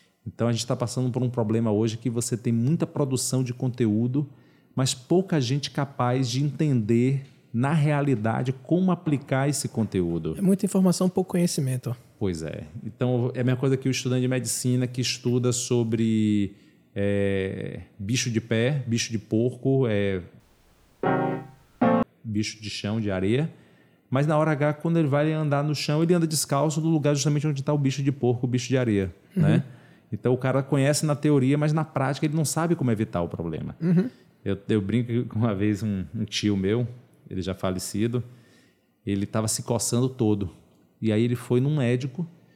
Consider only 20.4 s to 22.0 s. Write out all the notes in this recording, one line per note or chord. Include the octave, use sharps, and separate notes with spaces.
C3 D#3 F#3
A#2 F3 A3 C4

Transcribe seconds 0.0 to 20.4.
Então a gente está passando por um problema hoje que você tem muita produção de conteúdo, mas pouca gente capaz de entender na realidade como aplicar esse conteúdo. É muita informação, pouco conhecimento. Pois é. Então é a mesma coisa que o estudante de medicina que estuda sobre é, bicho de pé, bicho de porco, é,